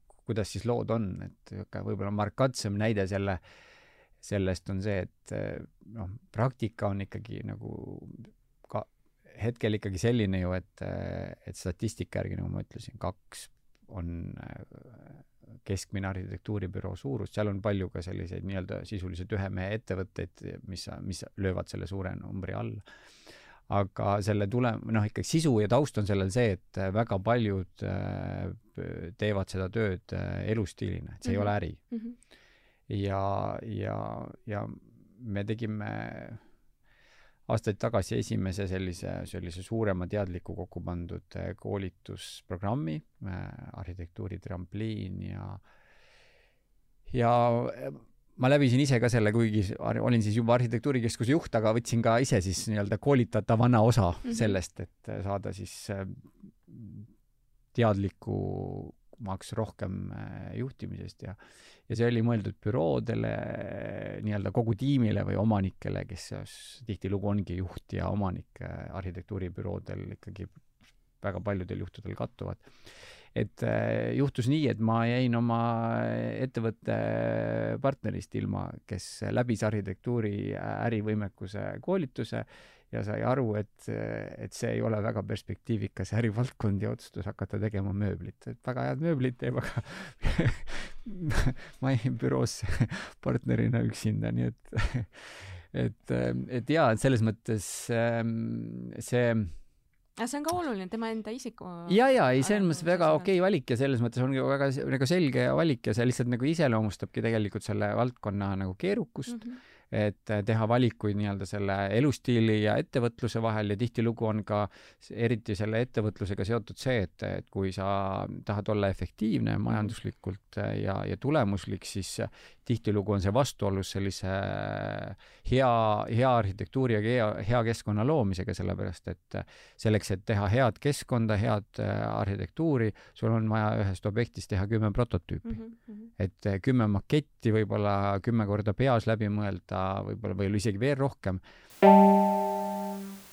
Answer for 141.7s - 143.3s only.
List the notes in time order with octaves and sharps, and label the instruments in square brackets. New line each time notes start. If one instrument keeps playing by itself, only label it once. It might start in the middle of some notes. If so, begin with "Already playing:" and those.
[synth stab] G3 [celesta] D#5 G5 A5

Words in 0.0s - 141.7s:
kuidas siis lood on, et niisugune võib-olla markantsem näide selle, sellest on see, et äh, noh, praktika on ikkagi nagu ka hetkel ikkagi selline ju, et, et statistika järgi, nagu ma ütlesin, kaks on keskmine arhitektuuribüroo suurus, seal on palju ka selliseid nii-öelda sisuliselt ühe mehe ettevõtteid, mis, mis löövad selle suure numbri alla aga selle tule-, noh, ikkagi sisu ja taust on sellel see, et väga paljud äh, teevad seda tööd äh, elustiilina, et see mm -hmm. ei ole äri mm. -hmm. ja, ja, ja me tegime aastaid tagasi esimese sellise, sellise suurema teadliku kokku pandud äh, koolitusprogrammi, arhitektuuri trampliin ja ja ma läbisin ise ka selle, kuigi olin siis juba arhitektuurikeskuse juht, aga võtsin ka ise siis nii-öelda koolitatavana osa mm -hmm. sellest, et saada siis äh, teadlikumaks rohkem äh, juhtimisest ja ja see oli mõeldud büroodele, nii-öelda kogu tiimile või omanikele, kes tihtilugu ongi juht ja omanik äh, arhitektuuribüroodel ikkagi väga paljudel juhtudel kattuvad. et äh, juhtus nii, et ma jäin oma ettevõtte partnerist ilma, kes läbis arhitektuuri ärivõimekuse koolituse ja sai aru, et, et see ei ole väga perspektiivikas ärivaldkond ja otsustas hakata tegema mööblit. et väga head mööblit teeb, aga ma jäin büroosse partnerina üksinda, nii et, et, et jaa, et selles mõttes ähm, see aga see on ka oluline, tema enda isiku ja, ja ei, selles mõttes väga okei okay valik ja selles mõttes ongi väga nagu selge valik ja see lihtsalt nagu iseloomustabki tegelikult selle valdkonna nagu keerukust mm. -hmm et teha valikuid nii-öelda selle elustiili ja ettevõtluse vahel ja tihtilugu on ka eriti selle ettevõtlusega seotud see, et, et kui sa tahad olla efektiivne majanduslikult ja, ja tulemuslik, siis tihtilugu on see vastuolus sellise hea, hea arhitektuuri ja hea, hea keskkonna loomisega, sellepärast et selleks, et teha head keskkonda, head arhitektuuri, sul on vaja ühest objektist teha kümme prototüüpi mm. -hmm. et kümme maketti võib-olla kümme korda peas läbi mõelda, võib-olla, või isegi veel rohkem,